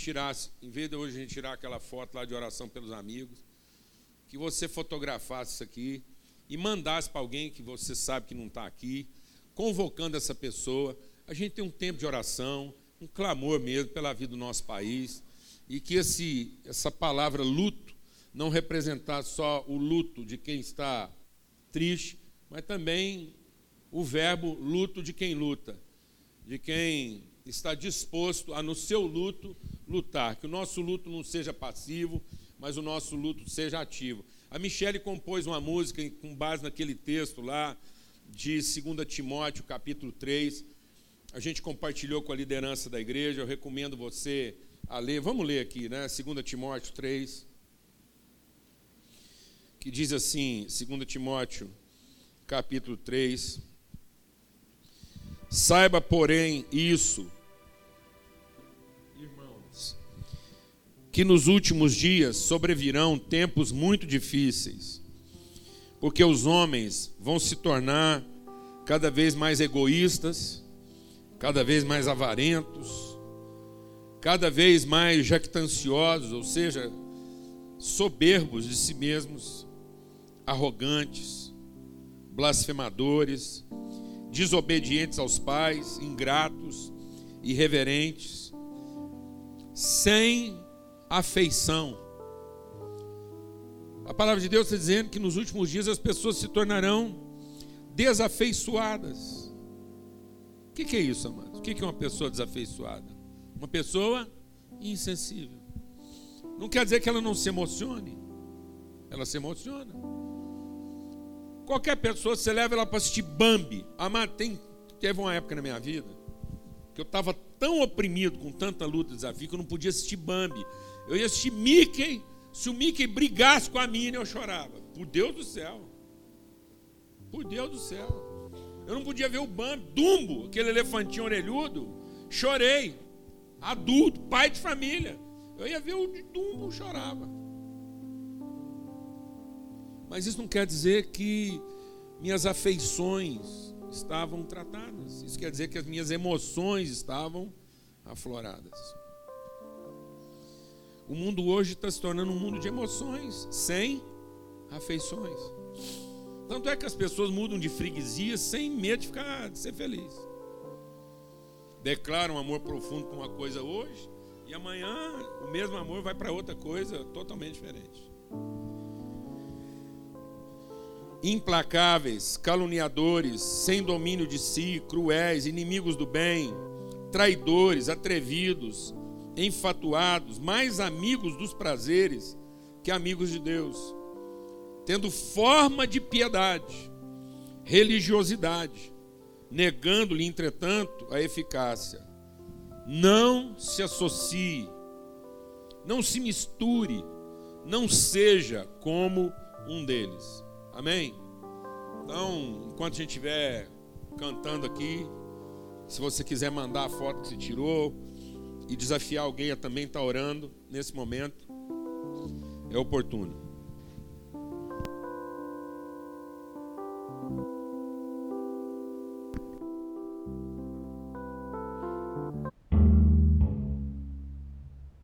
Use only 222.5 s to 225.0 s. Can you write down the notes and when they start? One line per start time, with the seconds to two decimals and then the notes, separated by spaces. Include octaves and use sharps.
222.72 D#2 G3 A3
223.41 C#2